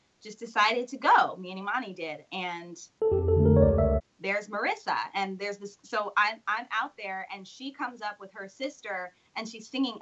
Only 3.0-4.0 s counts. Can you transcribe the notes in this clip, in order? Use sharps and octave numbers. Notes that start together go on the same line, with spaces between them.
A4
F2 G4
A4
D3 A3
A#4
C#5
C#2 D5
E5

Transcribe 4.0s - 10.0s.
there's Marissa, and there's this. So I'm I'm out there, and she comes up with her sister, and she's singing